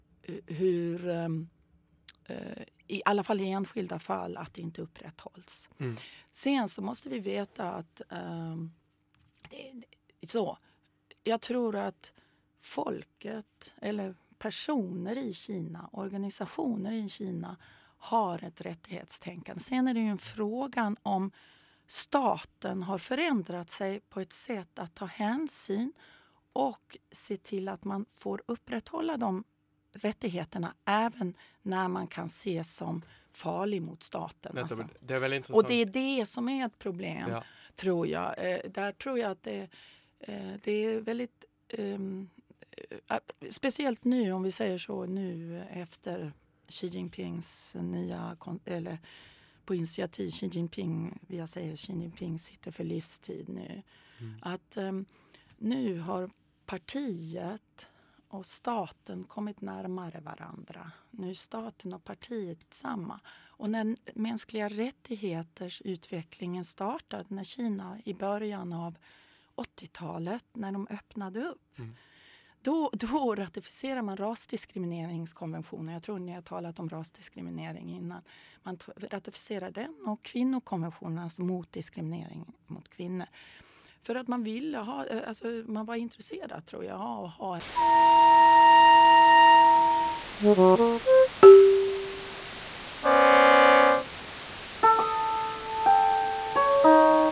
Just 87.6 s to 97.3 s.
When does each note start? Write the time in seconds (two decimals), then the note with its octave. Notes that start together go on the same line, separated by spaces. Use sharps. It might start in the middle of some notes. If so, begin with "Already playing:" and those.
87.78 E4 A#5
90.41 G#3
90.56 F#3
90.77 A#3
91.05 C5
91.43 G4
93.05 B3 C#4 C5 D5
94.83 A4
94.99 D#6
95.86 G5
96.56 C#5
96.84 D#4